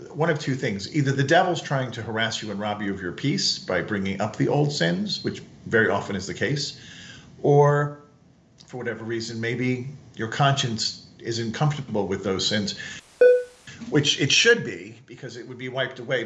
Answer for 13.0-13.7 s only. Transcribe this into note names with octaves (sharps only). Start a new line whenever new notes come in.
B4